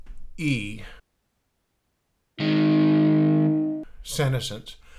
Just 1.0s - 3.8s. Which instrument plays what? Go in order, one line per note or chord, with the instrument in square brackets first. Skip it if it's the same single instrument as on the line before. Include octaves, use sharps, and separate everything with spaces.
[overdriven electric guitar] D#3 G#3 [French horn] D#4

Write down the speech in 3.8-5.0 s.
Senescence.